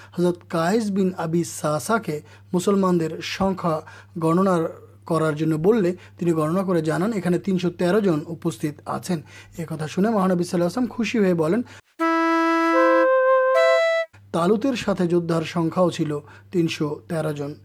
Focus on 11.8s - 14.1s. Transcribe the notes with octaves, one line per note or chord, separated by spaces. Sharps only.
E4
C5
E5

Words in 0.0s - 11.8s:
حضرت کاز بین ابی ساسا کے مسلمان سنکھا گنار کرار بول گننا کر جان یہ تینش تیر آپ ایک سونے مہانبی اللہ خوشی بھی بولیں